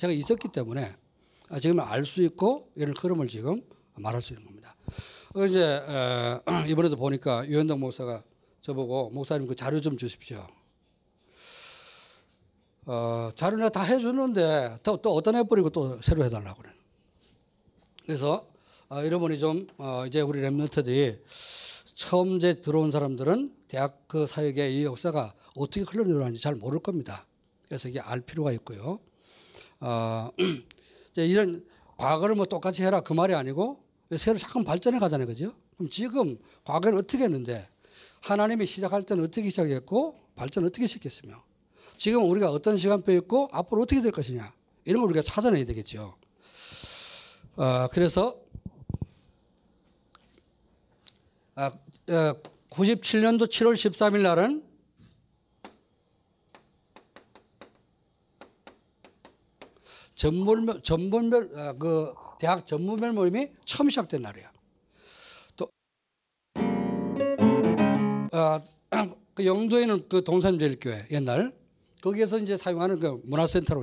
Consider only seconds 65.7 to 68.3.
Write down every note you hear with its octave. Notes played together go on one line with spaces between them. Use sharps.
F2 C#3 G3 A#3
C#4 C#5
C3 A3 C#4 C5 E5
F#2 B2 E3 F3
G2 C#3 G#3 C#4 D#5 G5
C#3 G#3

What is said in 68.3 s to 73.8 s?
아, 그 영도에는 그 동산제일교회 옛날 거기에서 이제 사용하는 그 문화센터로